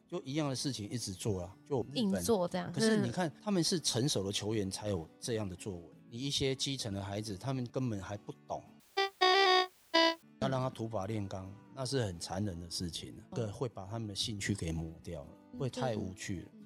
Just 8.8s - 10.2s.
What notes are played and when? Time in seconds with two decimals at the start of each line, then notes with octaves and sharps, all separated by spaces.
8.97 G4
9.22 F#4
9.34 G4
9.46 F#4
9.94 E4